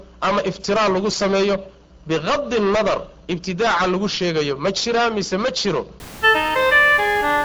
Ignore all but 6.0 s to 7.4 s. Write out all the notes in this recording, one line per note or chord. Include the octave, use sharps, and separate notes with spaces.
A4
D#4
C5
D5
G#4
D4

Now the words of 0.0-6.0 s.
ama iftiraa lagu sameeyo biqadi nadar ibtidaaca lagu sheegayo ma jiraa mise ma jiro